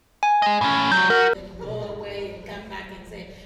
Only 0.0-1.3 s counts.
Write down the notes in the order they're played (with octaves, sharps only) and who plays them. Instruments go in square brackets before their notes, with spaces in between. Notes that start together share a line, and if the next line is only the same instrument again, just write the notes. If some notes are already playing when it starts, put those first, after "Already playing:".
[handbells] G#5
[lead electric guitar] G#4 D#5
A2 C#4
[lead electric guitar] F#3 G3 [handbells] G6
[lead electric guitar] F#4 [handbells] A#4